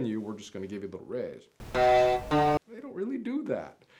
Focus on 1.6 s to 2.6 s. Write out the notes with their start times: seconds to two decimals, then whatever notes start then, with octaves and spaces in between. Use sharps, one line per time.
1.75 B2
2.31 D3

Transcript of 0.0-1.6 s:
you, we're just going to give you a little raise.